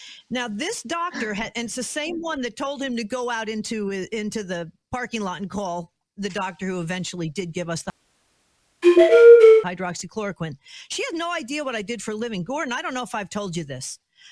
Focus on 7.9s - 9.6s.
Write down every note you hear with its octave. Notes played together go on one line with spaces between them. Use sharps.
F4
E5
A#4
A4